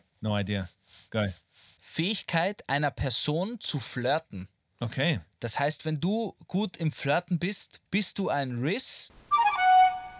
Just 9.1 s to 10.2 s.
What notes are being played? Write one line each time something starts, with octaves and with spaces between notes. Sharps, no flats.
D6
A#5
G#5
D6
F#5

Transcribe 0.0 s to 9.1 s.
No idea. Go. Fähigkeit einer Person zu flirten. Okay. Das heißt, wenn du gut im Flirten bist, bist du ein Riz.